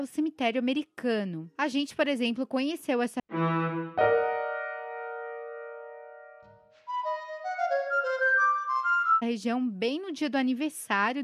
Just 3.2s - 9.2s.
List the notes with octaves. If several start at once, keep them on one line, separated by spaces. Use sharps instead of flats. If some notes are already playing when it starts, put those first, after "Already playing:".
E3
A#4 D5 D#5 F#5
B5
D#5
F#5
F5
C#5
F6
C5
G6
D6
C6
F6
E6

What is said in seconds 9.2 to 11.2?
região bem no dia do aniversário